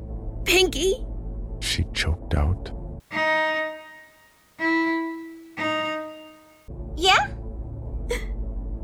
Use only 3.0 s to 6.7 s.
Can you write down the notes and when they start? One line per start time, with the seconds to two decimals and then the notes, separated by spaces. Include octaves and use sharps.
3.12 D#4
4.60 E4
5.58 D#4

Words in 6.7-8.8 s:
Yeah?